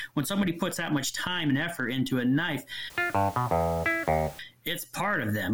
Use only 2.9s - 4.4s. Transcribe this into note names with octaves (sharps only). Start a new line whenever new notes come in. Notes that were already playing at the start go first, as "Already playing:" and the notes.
F4
G2
B2
E2
E4
D#2